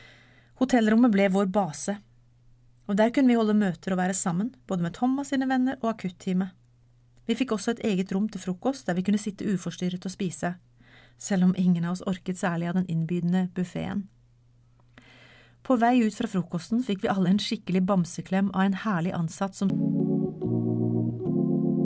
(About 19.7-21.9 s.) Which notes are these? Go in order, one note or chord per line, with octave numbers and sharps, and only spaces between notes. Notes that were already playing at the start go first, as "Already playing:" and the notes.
Already playing: D#3 F#3 A3 C#4
F#4
A#2 F3 A#3 D#4 F#4
F#4
D#3 F#3 A3 C4 F4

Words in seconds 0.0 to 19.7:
Hotellrommet ble vår base, og der kunne vi holde møter og være sammen, både med Thomas sine venner og akutteamet. Vi fikk også et eget rom til frokost der vi kunne sitte uforstyrret og spise, selv om ingen av oss orket særlig av den innbydende buffeen. På vei ut fra frokosten fikk vi alle en skikkelig bamseklem av en herlig ansatt som